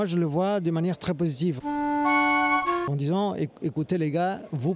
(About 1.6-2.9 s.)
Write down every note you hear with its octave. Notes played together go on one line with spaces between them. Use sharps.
D4
F#5 C#6
F4 C#6